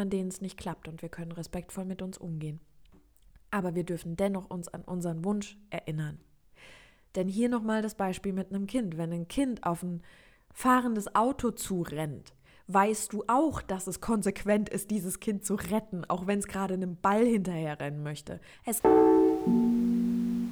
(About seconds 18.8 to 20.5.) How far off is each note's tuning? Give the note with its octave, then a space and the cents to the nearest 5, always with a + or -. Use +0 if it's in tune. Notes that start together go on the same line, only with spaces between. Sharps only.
D#4 +40 F#4 +40 A4 +0
F#3 -5 A#3 +25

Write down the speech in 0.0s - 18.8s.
an denen es nicht klappt und wir können respektvoll mit uns umgehen aber wir dürfen dennoch uns an unseren Wunsch erinnern. Denn hier nochmal das Beispiel mit einem Kind. Wenn ein Kind auf ein fahrendes Auto zurennt, weißt du auch, dass es konsequent ist, dieses Kind zu retten, auch wenn es gerade einem Ball hinterherrennen möchte. Es